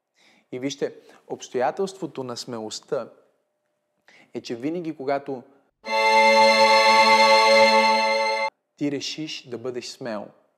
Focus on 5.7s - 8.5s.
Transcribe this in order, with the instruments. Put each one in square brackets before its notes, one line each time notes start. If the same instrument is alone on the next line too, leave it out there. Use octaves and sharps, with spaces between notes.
[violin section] A3 C#5 A5 C7